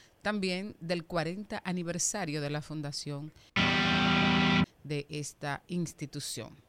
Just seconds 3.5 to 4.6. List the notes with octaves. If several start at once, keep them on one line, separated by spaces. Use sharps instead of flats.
E2 G3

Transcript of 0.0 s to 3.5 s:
también del 40 aniversario de la fundación